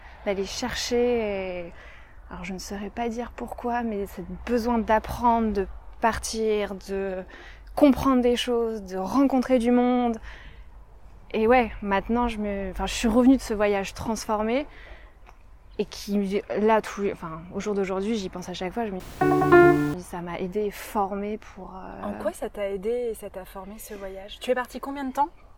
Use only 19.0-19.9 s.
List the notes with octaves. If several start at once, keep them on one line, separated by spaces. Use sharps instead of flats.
D3 F#4
F#4
D3 F#4
F4
D3